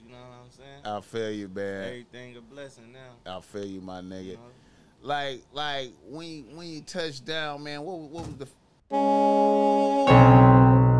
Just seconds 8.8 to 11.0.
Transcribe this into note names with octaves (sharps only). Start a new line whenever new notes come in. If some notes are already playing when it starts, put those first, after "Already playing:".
G#3 C#4
B1 C4 C#5